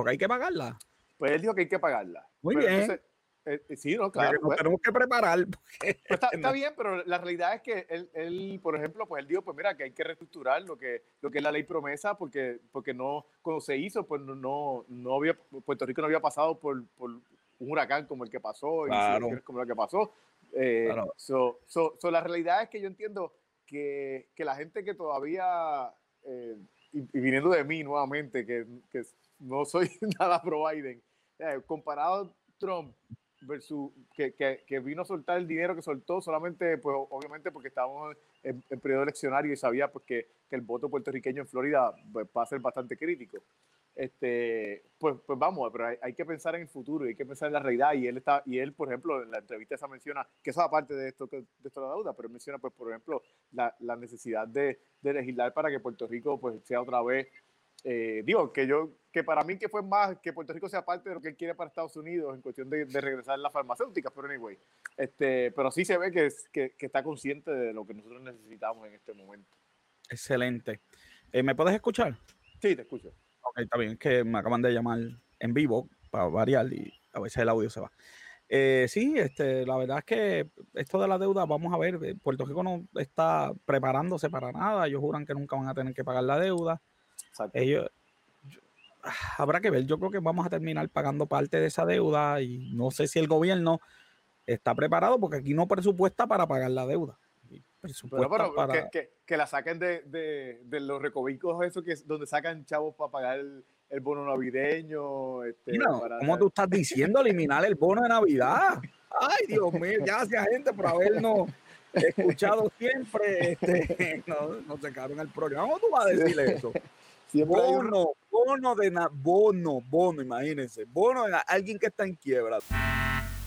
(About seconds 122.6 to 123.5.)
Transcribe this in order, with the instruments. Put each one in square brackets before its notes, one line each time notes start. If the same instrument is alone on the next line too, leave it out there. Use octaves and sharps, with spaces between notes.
[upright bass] F#1 [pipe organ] C3 A3 C4